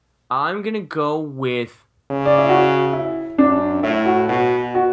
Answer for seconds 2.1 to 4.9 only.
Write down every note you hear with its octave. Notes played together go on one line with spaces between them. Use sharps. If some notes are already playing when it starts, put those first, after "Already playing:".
Already playing: C#3
D5
E4
F#4
E4
F#2 D4
A2 E4
F#4
B2 F#4
F#4